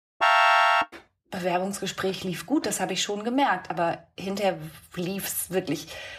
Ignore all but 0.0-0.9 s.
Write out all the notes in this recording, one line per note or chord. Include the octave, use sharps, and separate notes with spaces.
E5 F5 G5 A5 A#5 C#6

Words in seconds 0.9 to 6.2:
Bewerbungsgespräch lief gut, das habe ich schon gemerkt, aber hinterher lief es wirklich